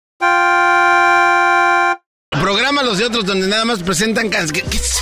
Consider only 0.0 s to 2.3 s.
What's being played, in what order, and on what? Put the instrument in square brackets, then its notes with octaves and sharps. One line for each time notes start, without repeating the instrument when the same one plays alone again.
[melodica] F4 G5